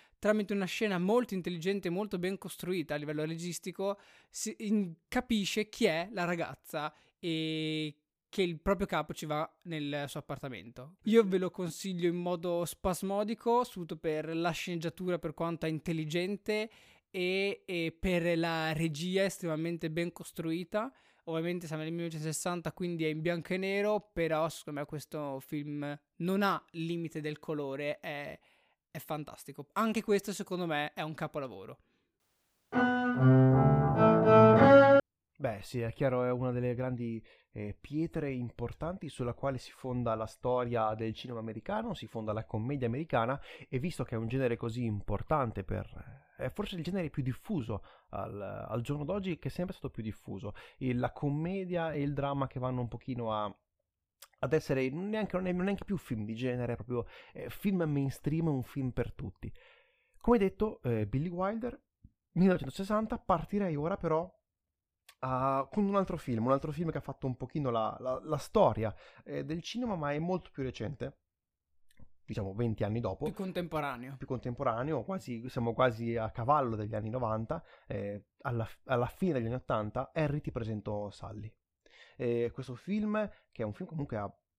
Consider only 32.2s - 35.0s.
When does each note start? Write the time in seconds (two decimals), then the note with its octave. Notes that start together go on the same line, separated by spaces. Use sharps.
32.73 B3
33.19 C3
33.51 D2
33.92 A1 A3
34.24 A#2 A3
34.57 C#4